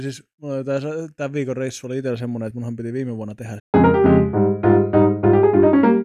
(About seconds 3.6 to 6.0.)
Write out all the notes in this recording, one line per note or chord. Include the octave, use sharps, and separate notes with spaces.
F2 C#3 G#3 G#4
A#4
G4
F2 C#3 G#3
G#2 G3
G#2 G3 F4
G#2 G3 D#4
G#2 G3 F4
G4
G#4
G2 G3 F4
D#4
C#4
G3 A#3